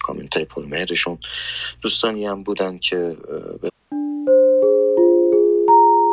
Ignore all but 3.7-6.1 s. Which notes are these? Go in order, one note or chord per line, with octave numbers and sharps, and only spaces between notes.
D4
C5
G#4
F4
G#4
A#5